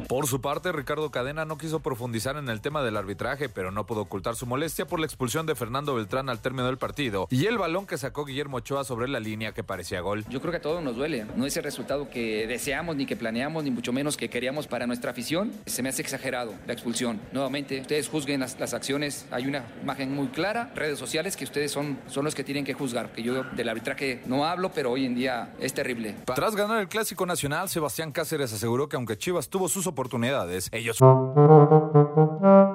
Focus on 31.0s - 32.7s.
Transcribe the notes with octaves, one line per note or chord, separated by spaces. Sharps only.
C3
D3
D#3
D3
D#3
D3
D#3
G3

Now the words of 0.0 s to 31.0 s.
Por su parte, Ricardo Cadena no quiso profundizar en el tema del arbitraje, pero no pudo ocultar su molestia por la expulsión de Fernando Beltrán al término del partido y el balón que sacó Guillermo Ochoa sobre la línea que parecía gol. Yo creo que a todos nos duele. No es el resultado que deseamos, ni que planeamos, ni mucho menos que queríamos para nuestra afición. Se me hace exagerado la expulsión. Nuevamente, ustedes juzguen las, las acciones. Hay una imagen muy clara, redes sociales, que ustedes son, son los que tienen que juzgar. Que yo del arbitraje no hablo, pero hoy en día es terrible. Tras ganar el Clásico Nacional, Sebastián Cáceres aseguró que aunque Chivas tuvo sus oportunidades, ellos